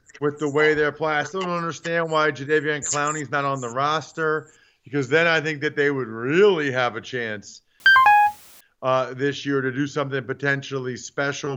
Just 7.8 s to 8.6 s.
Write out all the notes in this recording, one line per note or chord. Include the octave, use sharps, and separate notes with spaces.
G6
C6
G#5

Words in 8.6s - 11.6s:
uh, this year to do something potentially special.